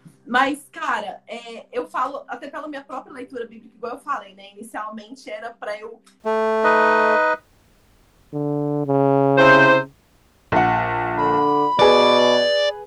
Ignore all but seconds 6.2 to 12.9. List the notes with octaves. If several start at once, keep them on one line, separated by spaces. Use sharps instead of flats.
A3
D#4 B4 D#5
D3
C#3
C3 E4 C5
A#1 F#5
D3 B5
B2 G#4 B4 D5